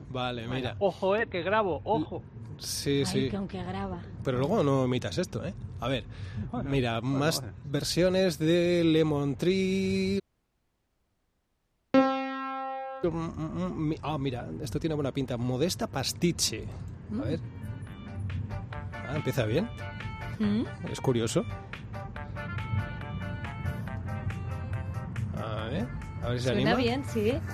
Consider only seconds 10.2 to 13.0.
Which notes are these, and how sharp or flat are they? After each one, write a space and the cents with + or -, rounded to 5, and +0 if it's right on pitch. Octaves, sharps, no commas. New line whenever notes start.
C4 +25